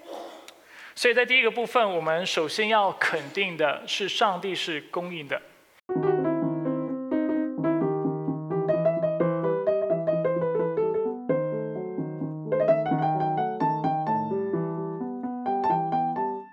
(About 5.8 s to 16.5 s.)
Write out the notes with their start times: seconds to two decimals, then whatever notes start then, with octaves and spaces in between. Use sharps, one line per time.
5.89 F#4
5.95 D#3
6.03 G4
6.07 F#4
6.18 C4
6.24 E4
6.42 D#3
6.65 C4
6.88 C4
7.11 C4 D#4
7.29 D#4
7.35 C4
7.58 D#3
7.64 E4
7.81 D#3 G4
8.05 D#3
8.28 D#3
8.50 E3 G4
8.68 E3 D#5
8.85 E5
8.97 E3
9.03 D#5
9.20 E3 C5
9.43 G3 B4
9.67 G3 D#5
9.81 D#5
9.90 E3 E5
10.07 D#5
10.13 E3
10.25 C5
10.36 E3
10.41 B4
10.55 A4
10.59 E3 B4
10.77 A4
10.82 G3
10.94 A4
11.05 B3
11.29 D#3 C5
11.52 A3
11.75 F#3
11.98 D#3
12.21 D#3
12.45 A3
12.52 C5
12.60 D#5
12.68 D#3 E5
12.86 F#5
12.91 D#3
12.98 F#5
13.02 G5
13.14 F#3
13.20 G5
13.37 A3 F#5
13.60 D#3 A5
13.84 D#3 G5
14.07 A2 A5
14.31 G3
14.53 E3
14.77 G3
15.00 B3
15.23 B3
15.46 G3 G5
15.64 A5
15.69 E3 G5
15.92 B3 G5
16.16 G3 A5